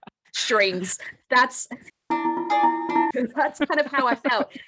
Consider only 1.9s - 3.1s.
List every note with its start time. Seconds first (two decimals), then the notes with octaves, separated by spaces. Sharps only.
2.10 D4 E4
2.25 E4
2.37 F4
2.50 G#4 D5
2.63 E4
2.89 D4 F4
2.96 E4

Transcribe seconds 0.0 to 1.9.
strings. That's